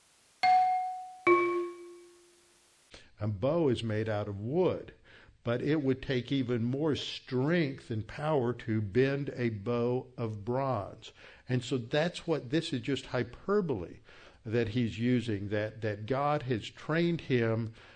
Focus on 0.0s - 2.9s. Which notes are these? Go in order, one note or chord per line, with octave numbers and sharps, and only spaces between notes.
F#5
F4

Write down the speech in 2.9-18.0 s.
a bow is made out of wood. But it would take even more strength and power to bend a bow of bronze. And so that's what this is just hyperbole that he's using, that, that God has trained him